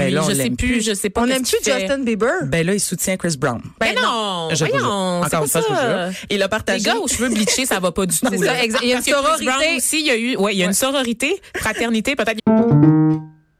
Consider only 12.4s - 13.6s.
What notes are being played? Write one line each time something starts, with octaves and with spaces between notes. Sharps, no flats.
A3
A#3
D3
D#3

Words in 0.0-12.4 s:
Ben là, on je sais l'aime plus, plus. je sais pas. On n'aime plus. Justin Bieber? Ben là, il soutient Chris Brown. Ben non, Je voyons, c'est Encore pas une fois, je ça. jure. Il a Les partagé. gars aux cheveux bleachés, ça va pas du tout. C'est ça. Il y a une sororité. Brown aussi, il y a eu, ouais, il y a une sororité, fraternité, peut-être il